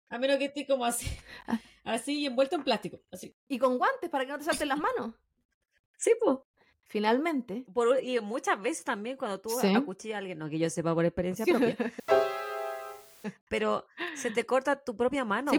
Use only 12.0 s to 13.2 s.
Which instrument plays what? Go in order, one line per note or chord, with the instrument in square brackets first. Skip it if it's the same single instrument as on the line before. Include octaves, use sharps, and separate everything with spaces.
[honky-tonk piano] G4 G#4 C5 C#5 E5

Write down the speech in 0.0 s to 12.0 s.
a menos que esté como así, Ah. así y envuelto en plástico. Así. Y con guantes para que no te salten las manos. Sí, pues. Finalmente. Por, y muchas veces también cuando tú Sí. acuchillas a alguien, no que yo sepa por experiencia propia,